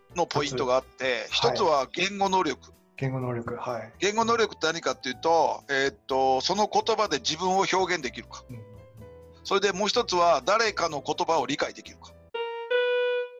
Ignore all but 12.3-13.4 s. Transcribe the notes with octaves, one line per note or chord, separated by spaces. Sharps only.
A#4
B4